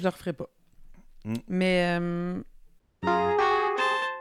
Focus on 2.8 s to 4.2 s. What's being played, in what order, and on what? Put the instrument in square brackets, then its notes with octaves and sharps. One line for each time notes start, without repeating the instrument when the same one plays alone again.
[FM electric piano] F#2 F4 [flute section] G#4 [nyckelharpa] A#5
[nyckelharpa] F#4 [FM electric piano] G4
[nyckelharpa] C5 A5